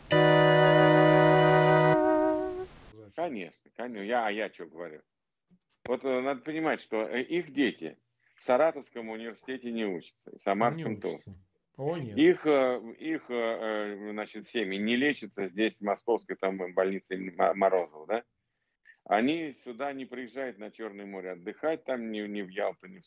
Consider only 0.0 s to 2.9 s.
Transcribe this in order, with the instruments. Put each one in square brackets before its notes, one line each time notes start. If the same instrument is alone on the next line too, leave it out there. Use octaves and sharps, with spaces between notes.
[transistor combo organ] D#3 B4 [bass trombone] D#4 [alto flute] F#4 [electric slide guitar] D5